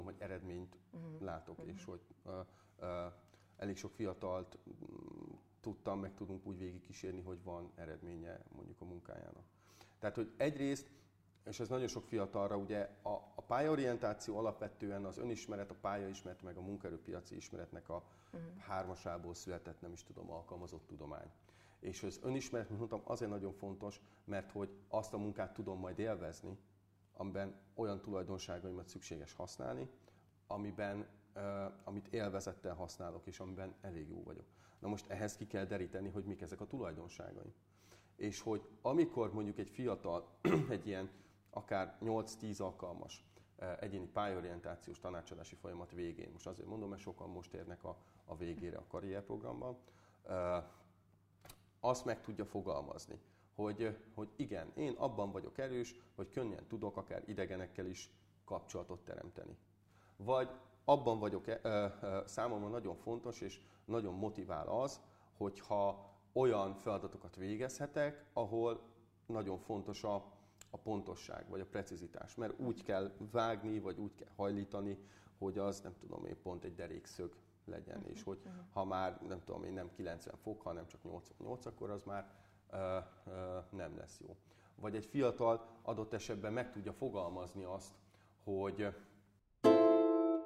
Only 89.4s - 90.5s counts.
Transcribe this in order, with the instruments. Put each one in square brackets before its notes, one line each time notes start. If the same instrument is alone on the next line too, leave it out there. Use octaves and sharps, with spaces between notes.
[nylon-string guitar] E4 F4 A4 C5 E5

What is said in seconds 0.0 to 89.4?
hogy eredményt uh-huh. látok, uh-huh. és hogy ö, ö, elég sok fiatalt tudtam, meg tudunk úgy végigkísérni, hogy van eredménye mondjuk a munkájának. Tehát, hogy egyrészt, és ez nagyon sok fiatalra, ugye a, a pályaorientáció alapvetően az önismeret, a pályaismeret, meg a munkaerőpiaci ismeretnek a uh-huh. hármasából született, nem is tudom, alkalmazott tudomány. És az önismeret, mint mondtam, azért nagyon fontos, mert hogy azt a munkát tudom majd élvezni, amiben olyan tulajdonságaimat szükséges használni, amiben, uh, amit élvezettel használok, és amiben elég jó vagyok. Na most ehhez ki kell deríteni, hogy mik ezek a tulajdonságai. És hogy amikor mondjuk egy fiatal, egy ilyen akár 8-10 alkalmas egyéni pályorientációs tanácsadási folyamat végén, most azért mondom, mert sokan most érnek a, a végére a karrierprogramban, azt meg tudja fogalmazni, hogy, hogy igen, én abban vagyok erős, hogy könnyen tudok akár idegenekkel is kapcsolatot teremteni. Vagy abban vagyok, számomra nagyon fontos és nagyon motivál az, hogyha olyan feladatokat végezhetek, ahol nagyon fontos a, a pontosság, vagy a precizitás. Mert úgy kell vágni, vagy úgy kell hajlítani, hogy az, nem tudom én, pont egy derékszög legyen, és hogy ha már nem tudom én nem 90 fok, hanem csak 88, akkor az már uh, uh, nem lesz jó. Vagy egy fiatal adott esetben meg tudja fogalmazni azt, hogy,